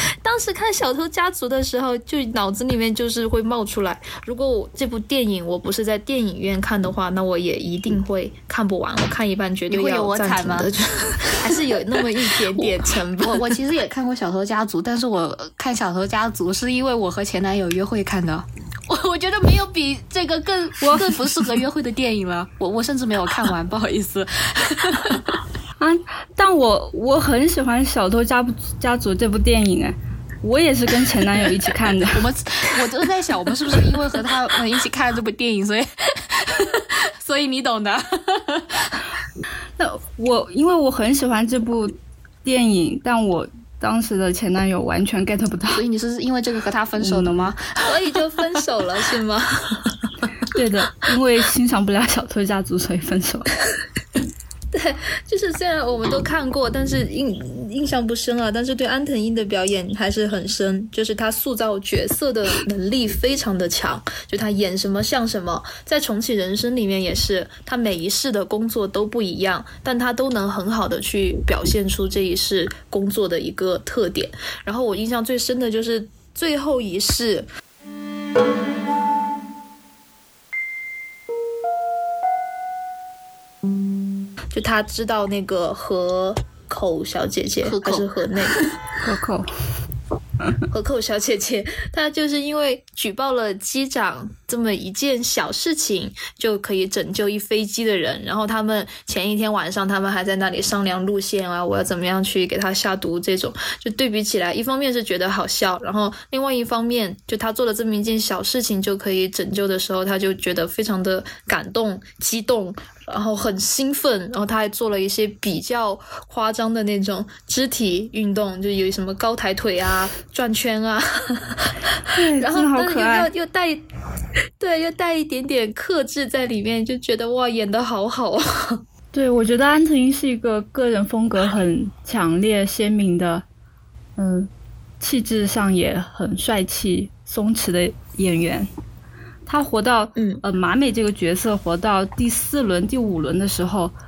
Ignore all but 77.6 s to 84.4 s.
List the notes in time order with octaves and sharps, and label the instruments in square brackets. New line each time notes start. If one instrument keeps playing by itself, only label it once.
[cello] G#3 D4
[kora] A3 C#4 [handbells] B4
[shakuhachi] A5
[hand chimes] C7
A#4
F5
F#5
[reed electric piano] G3